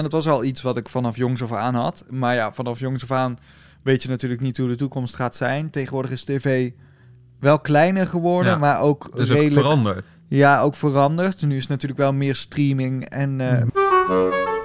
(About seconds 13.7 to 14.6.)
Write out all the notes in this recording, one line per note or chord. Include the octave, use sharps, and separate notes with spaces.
G4
F#4
F#2
C#5
A4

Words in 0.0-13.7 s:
En dat was al iets wat ik vanaf jongs af aan had. Maar ja, vanaf jongs af aan weet je natuurlijk niet hoe de toekomst gaat zijn. Tegenwoordig is tv wel kleiner geworden, Ja, maar ook Het is ook redelijk... veranderd. Ja, ook veranderd. Nu is het natuurlijk wel meer streaming en eh, Mhm.